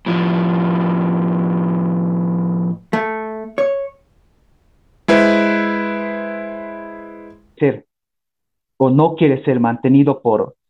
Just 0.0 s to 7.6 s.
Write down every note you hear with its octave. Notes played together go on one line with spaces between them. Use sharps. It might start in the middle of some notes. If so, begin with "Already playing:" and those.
A2 F3
A3
C#5
G#3 E4 B4 C5